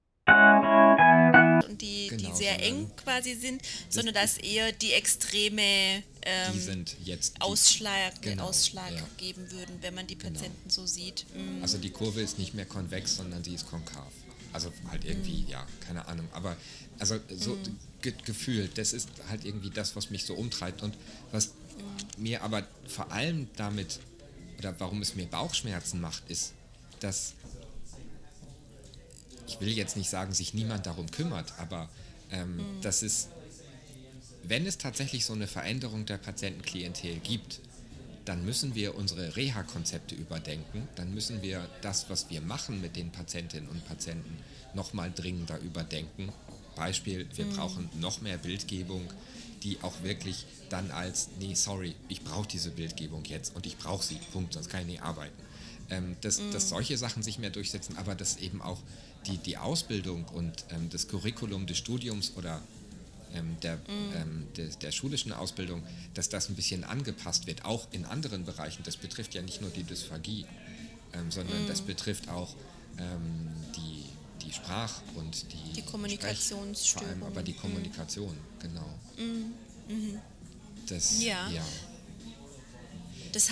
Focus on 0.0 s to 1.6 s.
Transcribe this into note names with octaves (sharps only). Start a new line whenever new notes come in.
G#3 C#4 E4 F#5
G#3 C#4 E4
E3 B3 E4 G#5
E3 B3 E4 F#5